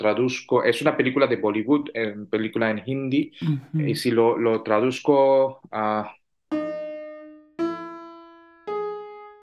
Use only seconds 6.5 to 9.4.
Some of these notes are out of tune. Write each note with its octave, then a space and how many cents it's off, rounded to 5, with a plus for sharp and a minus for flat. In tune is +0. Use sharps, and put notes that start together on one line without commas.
D#4 -35
E4 +25
G#4 +5